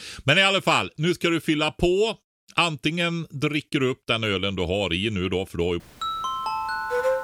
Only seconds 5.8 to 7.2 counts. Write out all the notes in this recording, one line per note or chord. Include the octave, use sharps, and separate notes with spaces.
E6
C6
A5
F#6
B4
C5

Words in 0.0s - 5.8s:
Men i alla fall, nu ska du fylla på. Antingen dricker du upp den ölen du har i nu då, för du har ju